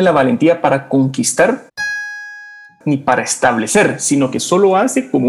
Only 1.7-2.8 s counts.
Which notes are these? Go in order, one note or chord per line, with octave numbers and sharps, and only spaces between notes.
G#5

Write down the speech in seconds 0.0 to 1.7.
la valentía para conquistar